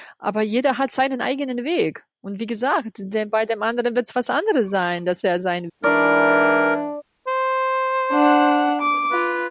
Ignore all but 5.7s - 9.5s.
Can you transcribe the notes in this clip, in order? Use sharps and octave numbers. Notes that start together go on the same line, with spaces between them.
G#2 E3 D4 A#4 D5
C5
D4 F#5
D6
F4 B4